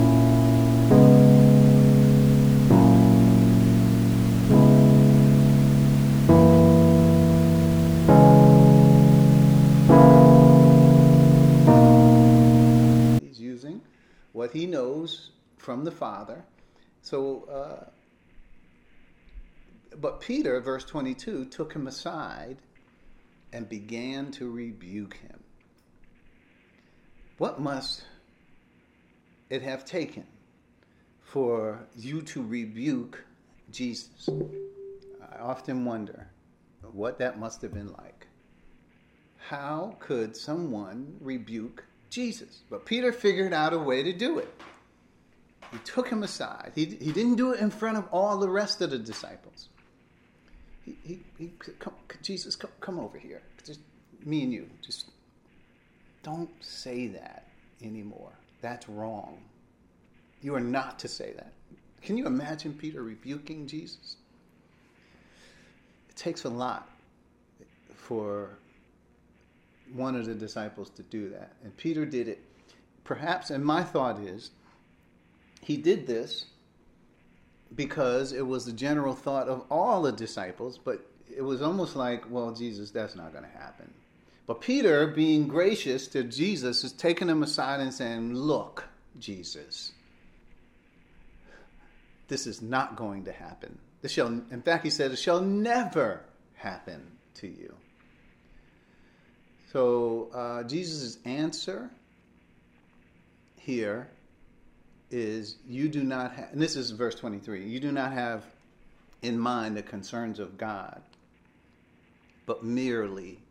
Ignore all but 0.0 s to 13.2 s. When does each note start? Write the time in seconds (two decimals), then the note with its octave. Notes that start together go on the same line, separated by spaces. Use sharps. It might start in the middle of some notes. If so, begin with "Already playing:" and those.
Already playing: A#2 A#3 C#4 E4
0.91 C#3 G#3 B3
2.70 A#2 F#3 A#3 C#4 E4
4.50 C#3 G#3 B3 E4
6.29 F#2 E3 A#3 E4
8.08 C#3 E3 G#3 C#4
9.89 C#3 E3 A#3 E4
11.67 B2 A#3 D#4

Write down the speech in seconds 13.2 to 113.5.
He's using what he knows from the Father. So, uh, but Peter, verse 22, took him aside and began to rebuke him. What must it have taken for you to rebuke Jesus? I often wonder what that must have been like how could someone rebuke Jesus? But Peter figured out a way to do it. He took him aside. He, he didn't do it in front of all the rest of the disciples. He, he, he come, Jesus, come, come over here. Just me and you. Just don't say that anymore. That's wrong. You are not to say that. Can you imagine Peter rebuking Jesus? It takes a lot for one of the disciples to do that. And Peter did it. Perhaps, and my thought is, he did this because it was the general thought of all the disciples, but it was almost like, well, Jesus, that's not going to happen. But Peter, being gracious to Jesus, is taking him aside and saying, Look, Jesus, this is not going to happen. This shall, in fact, he said, it shall never happen to you. So uh, Jesus' answer here is you do not have, and this is verse 23, you do not have in mind the concerns of God, but merely